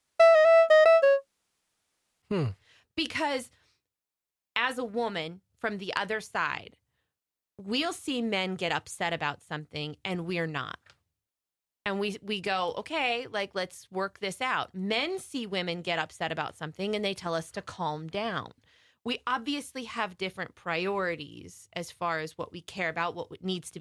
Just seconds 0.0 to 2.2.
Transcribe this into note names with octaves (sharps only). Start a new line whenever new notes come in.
E5
D#5
E5
D#5
E5
C#5